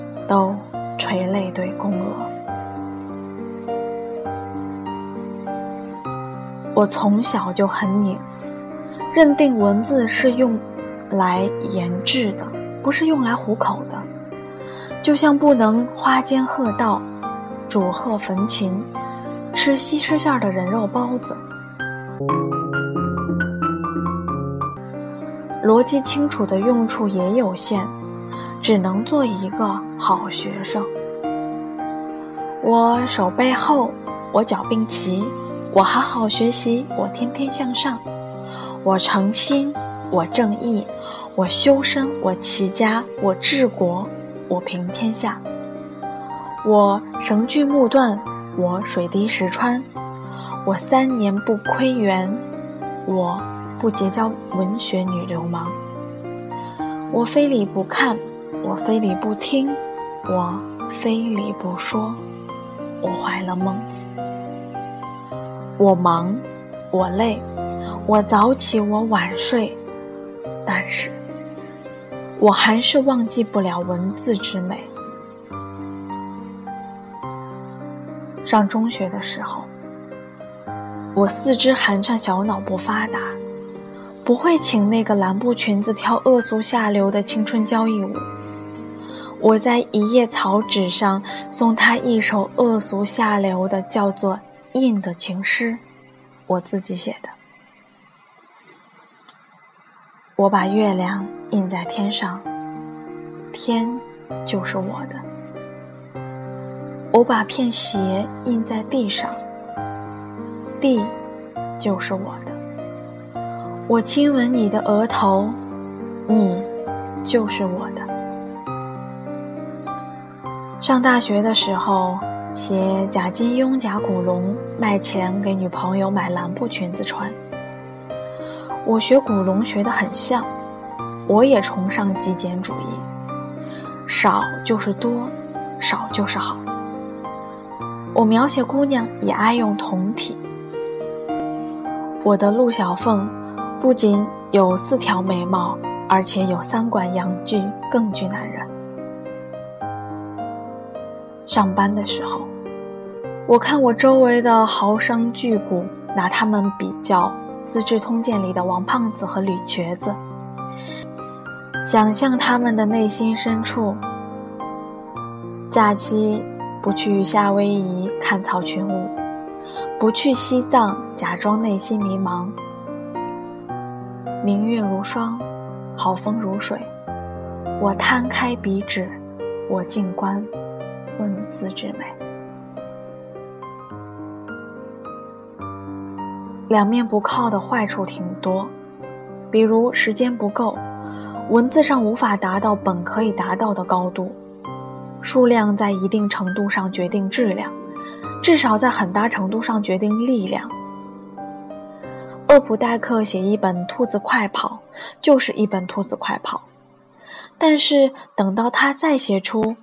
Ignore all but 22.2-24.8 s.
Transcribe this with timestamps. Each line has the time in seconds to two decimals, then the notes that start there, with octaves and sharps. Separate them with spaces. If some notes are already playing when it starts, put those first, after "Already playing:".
Already playing: C#3
22.29 E3 C#6
22.52 D#6
22.63 C#3
22.73 F6
22.95 F2 D#6
23.17 D6
23.29 F2
23.40 F#6
23.61 E3 E6
23.84 D6
23.96 F2
24.06 C#6
24.28 C#3 D6
24.61 D6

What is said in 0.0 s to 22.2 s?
都垂泪对宫娥。我从小就很拧，认定文字是用来研制的，不是用来糊口的。就像不能花间鹤道，煮鹤焚琴，吃西施馅的人肉包子。